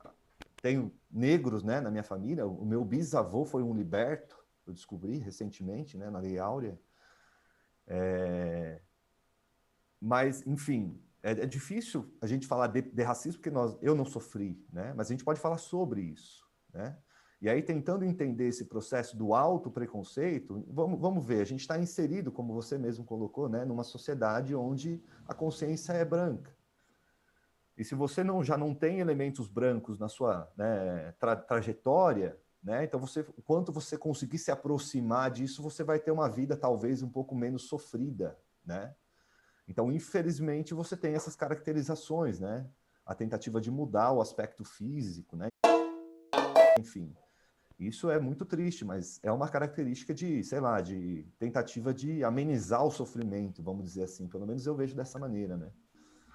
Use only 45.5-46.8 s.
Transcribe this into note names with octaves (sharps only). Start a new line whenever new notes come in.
E4 A#4 E5
C#3 D5
C#5 E5 G5